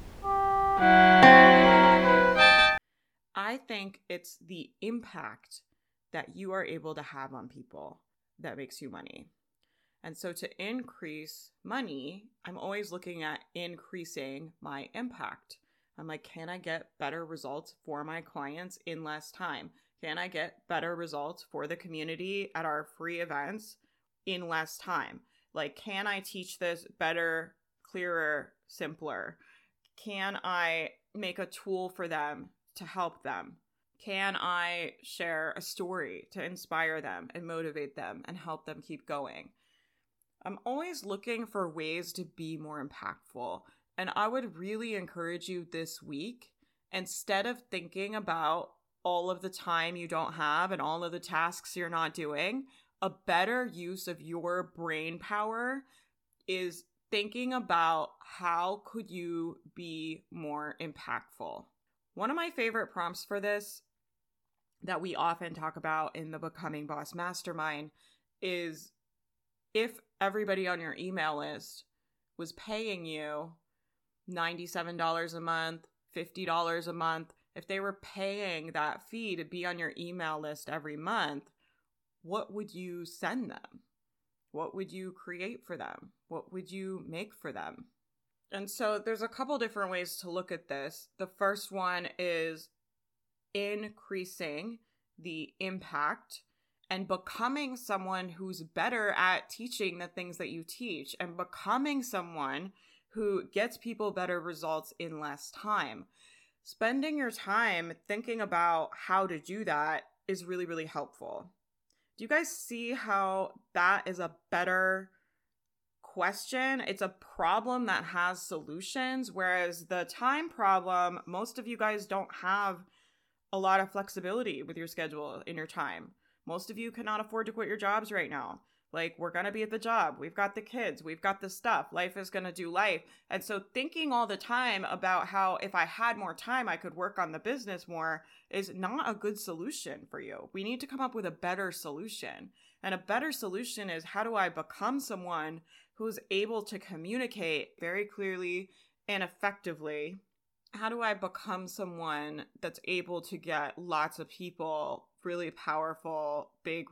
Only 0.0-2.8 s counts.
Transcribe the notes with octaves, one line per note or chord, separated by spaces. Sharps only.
G4
F#3 E4 F#5
C4 F#4
A#4
B4
D#5 G5 A5